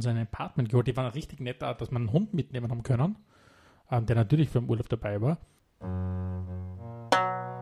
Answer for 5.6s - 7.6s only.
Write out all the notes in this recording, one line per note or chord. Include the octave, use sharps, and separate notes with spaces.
F#2
F#2
A#2
B2 F#3